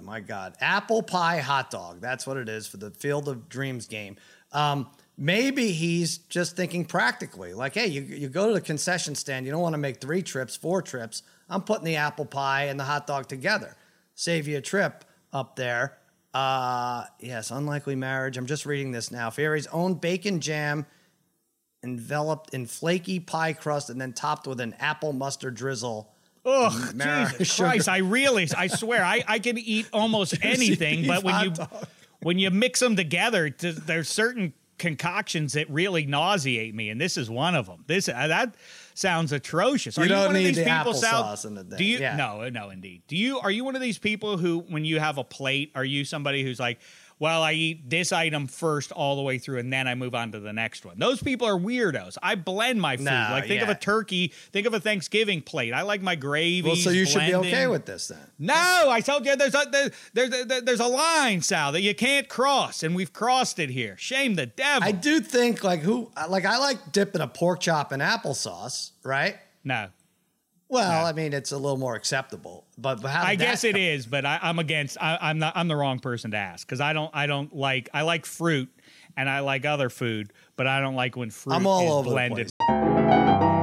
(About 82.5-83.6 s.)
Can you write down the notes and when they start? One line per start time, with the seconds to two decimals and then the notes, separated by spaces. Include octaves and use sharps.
82.60 A#5
82.68 D2 G5
82.82 C#3 E3
82.97 D2 E5
83.08 G5
83.11 C#3 E3 F#5
83.27 G2 G5
83.41 E3 A#5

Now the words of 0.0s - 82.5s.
My God. Apple pie hot dog. That's what it is for the Field of Dreams game. Um, maybe he's just thinking practically. Like, hey, you, you go to the concession stand. You don't want to make three trips, four trips. I'm putting the apple pie and the hot dog together. Save you a trip up there. Uh, yes, unlikely marriage. I'm just reading this now. Fieri's own bacon jam enveloped in flaky pie crust and then topped with an apple mustard drizzle. Ugh, Mar- Jesus sugar. Christ! I really, I swear, I, I can eat almost anything, but when you dog. when you mix them together, there's certain concoctions that really nauseate me, and this is one of them. This uh, that sounds atrocious. You are don't you one need of these the people, applesauce in the day. Do you? Yeah. No, no, indeed. Do you? Are you one of these people who, when you have a plate, are you somebody who's like? Well, I eat this item first all the way through, and then I move on to the next one. Those people are weirdos. I blend my food. No, like think of a turkey. Think of a Thanksgiving plate. I like my gravy. Well, so you should be okay with this then. No, I told you there's a there, there's a, there's a line, Sal, that you can't cross, and we've crossed it here. Shame the devil. I do think like who like I like dipping a pork chop in applesauce, right? no, Well, I mean it's a little more acceptable, but, but how I guess it is, but I, I'm against. I, I'm not. I'm the wrong person to ask because I don't. I don't like. I like fruit and I like other food, but I don't like when fruit I'm all is blended